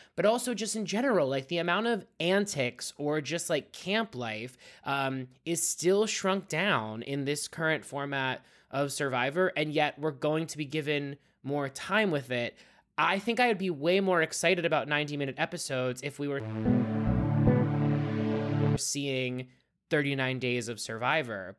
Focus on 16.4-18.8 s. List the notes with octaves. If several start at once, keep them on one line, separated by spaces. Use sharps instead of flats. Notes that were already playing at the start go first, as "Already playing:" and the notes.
Already playing: A2
B2 D3 G#3 B3
B1
B2 G#3 B3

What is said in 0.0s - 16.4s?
but also just in general, like the amount of antics or just like camp life um, is still shrunk down in this current format of Survivor, and yet we're going to be given more time with it. I think I would be way more excited about 90 minute episodes if we were